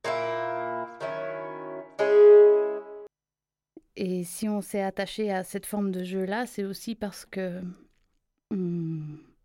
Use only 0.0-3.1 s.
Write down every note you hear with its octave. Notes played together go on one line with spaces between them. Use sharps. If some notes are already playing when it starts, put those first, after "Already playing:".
A#2 A#3 E4
D#3 F#3 C#4 E4
G#3 C#4 E4 G#4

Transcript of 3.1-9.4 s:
Et si on s'est attaché à cette forme de jeu-là, c'est aussi parce que hum,